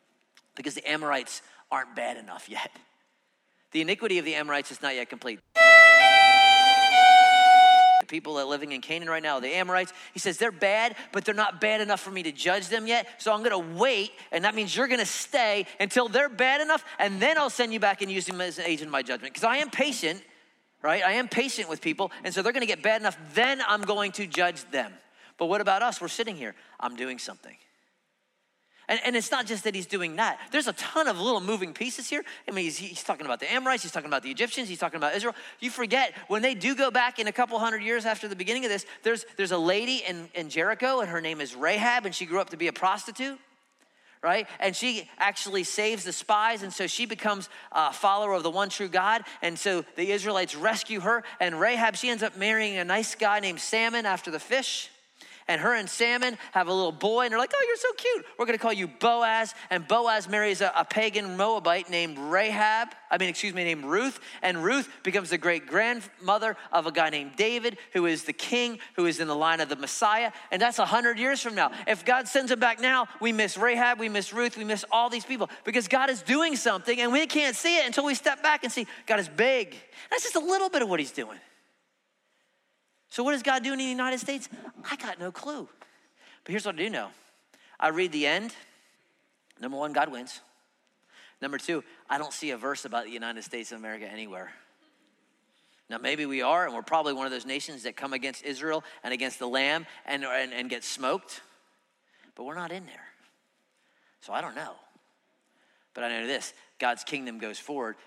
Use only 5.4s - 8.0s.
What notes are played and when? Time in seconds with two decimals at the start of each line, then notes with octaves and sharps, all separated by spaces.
5.57 E5
6.02 G5
6.94 F#5